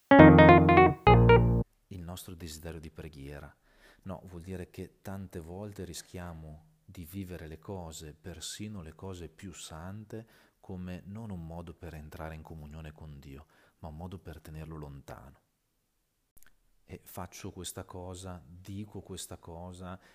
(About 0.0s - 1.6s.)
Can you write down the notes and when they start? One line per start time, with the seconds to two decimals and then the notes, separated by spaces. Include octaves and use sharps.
0.11 C#4
0.19 F2 D#3 D#4
0.39 D#4
0.49 F4
0.69 F4
0.77 F#4
1.07 A#1 G#4
1.10 A#2
1.29 A#4